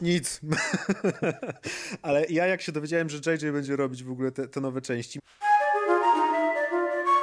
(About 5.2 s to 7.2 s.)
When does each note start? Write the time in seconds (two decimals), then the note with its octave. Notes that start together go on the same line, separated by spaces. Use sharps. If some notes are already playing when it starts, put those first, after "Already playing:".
5.42 G#5
5.60 D5
5.73 G#4
5.87 F4
6.02 A#5
6.15 D#4
6.32 E5
6.55 D5
6.71 F4
6.90 D5
7.05 C#6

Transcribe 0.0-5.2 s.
nic. Ale ja jak się dowiedziałem, że JJ będzie robić w ogóle te, te nowe części,